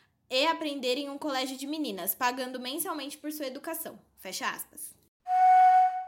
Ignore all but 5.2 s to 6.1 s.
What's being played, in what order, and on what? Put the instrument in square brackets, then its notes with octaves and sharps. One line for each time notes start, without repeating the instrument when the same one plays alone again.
[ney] F#5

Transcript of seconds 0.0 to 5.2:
e aprender em um colégio de meninas, pagando mensalmente por sua educação. Fecha aspas.